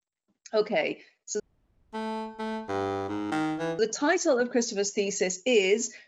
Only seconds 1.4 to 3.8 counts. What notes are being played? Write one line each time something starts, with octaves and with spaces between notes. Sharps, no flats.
A3
A3
G2
G#2
D#3
E3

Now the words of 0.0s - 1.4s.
Okay, so